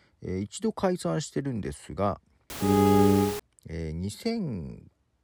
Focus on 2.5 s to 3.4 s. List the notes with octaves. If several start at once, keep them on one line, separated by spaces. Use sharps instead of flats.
G2 G#4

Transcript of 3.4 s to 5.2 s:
えー、